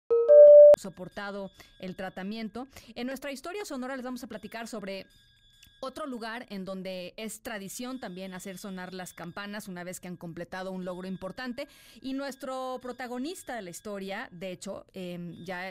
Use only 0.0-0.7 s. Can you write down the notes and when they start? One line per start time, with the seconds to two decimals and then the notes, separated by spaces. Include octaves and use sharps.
0.11 A#4
0.29 D5
0.47 D5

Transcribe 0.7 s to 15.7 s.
soportado el tratamiento. En nuestra historia sonora les vamos a platicar sobre otro lugar en donde es tradición también hacer sonar las campanas una vez que han completado un logro importante. Y nuestro protagonista de la historia, de hecho, eh, ya